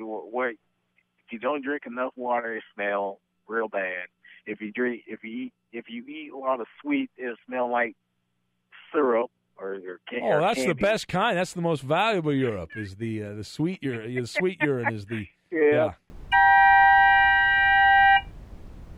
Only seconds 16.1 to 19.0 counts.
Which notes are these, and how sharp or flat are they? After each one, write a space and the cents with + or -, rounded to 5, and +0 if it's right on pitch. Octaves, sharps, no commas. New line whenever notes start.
G5 +10 A#5 +40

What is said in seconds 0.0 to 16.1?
You where if you don't drink enough water, it smells real bad. If you drink, if you eat, if you eat a lot of sweet, it'll smell like syrup or, or, can- Oh, or that's the best kind. That's the most valuable Europe. Is the uh, the sweet urine? The sweet urine is the Yeah.